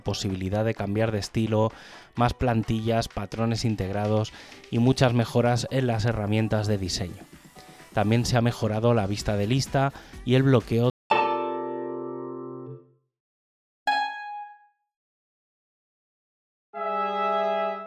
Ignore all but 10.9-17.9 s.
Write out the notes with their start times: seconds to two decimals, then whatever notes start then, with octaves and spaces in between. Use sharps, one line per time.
11.11 C3 F4 A4 A#4 D5 A5
13.87 G#5
16.75 G3 G#4 E5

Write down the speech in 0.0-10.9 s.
posibilidad de cambiar de estilo, más plantillas, patrones integrados y muchas mejoras en las herramientas de diseño. También se ha mejorado la vista de lista y el bloqueo